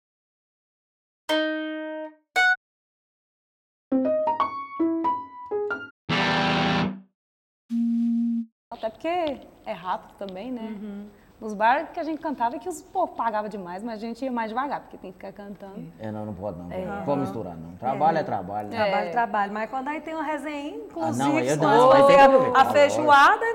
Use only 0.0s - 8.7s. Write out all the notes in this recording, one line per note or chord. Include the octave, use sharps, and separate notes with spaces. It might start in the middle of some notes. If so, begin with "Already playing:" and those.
D#4
F#5
C4
D#5
A#5
C#6
E4
B5
G#4
F6
E2 G3
A#3